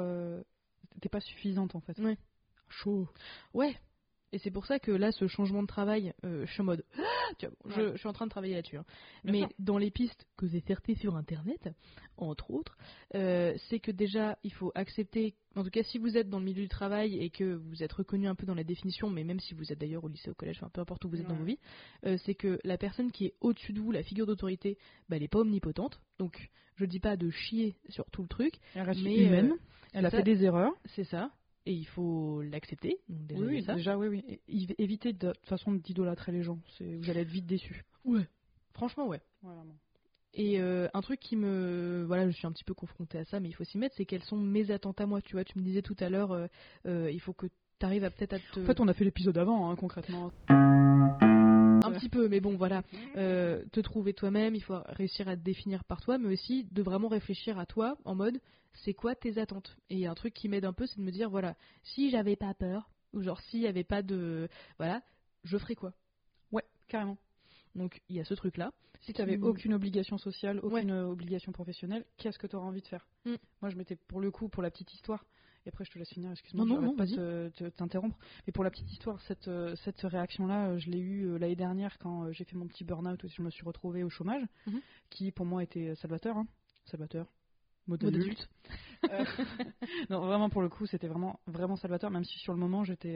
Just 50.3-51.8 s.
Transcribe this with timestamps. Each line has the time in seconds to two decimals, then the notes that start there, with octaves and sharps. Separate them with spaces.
50.50 C#3
51.22 A2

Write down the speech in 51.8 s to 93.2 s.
Un petit peu, mais bon, voilà. Euh, te trouver toi-même, il faut réussir à te définir par toi, mais aussi de vraiment réfléchir à toi en mode c'est quoi tes attentes? Et un truc qui m'aide un peu, c'est de me dire voilà, si j'avais pas peur, ou genre s'il y avait pas de. Voilà, je ferais quoi? Ouais, carrément. Donc il y a ce truc-là. Si tu n'avais Qui- aucune obligation sociale, aucune obligation professionnelle, qu'est-ce que tu aurais envie de faire? Mm. Moi, je m'étais, pour le coup, pour la petite histoire, et après je te laisse finir, excuse-moi, Non, je non, non, pas te- te- t'interrompre. Mais pour la petite histoire, cette, euh, cette réaction-là, euh, je l'ai eue euh, l'année dernière quand j'ai fait mon petit burn-out où je me suis retrouvée au chômage, Mhm. qui pour moi était salvateur. hein. Salvateur. Mode adulte. Euh, non, vraiment pour le coup, c'était vraiment vraiment salvateur, même si sur le moment j'étais